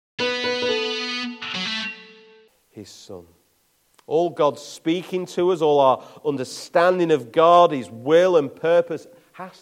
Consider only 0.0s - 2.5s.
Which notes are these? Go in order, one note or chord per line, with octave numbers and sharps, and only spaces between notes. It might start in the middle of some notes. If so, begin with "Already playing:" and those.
B3 B4
B4
B4
A4
F#3
A3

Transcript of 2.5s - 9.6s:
his Son. All God's speaking to us, all our understanding of God, his will and purpose, has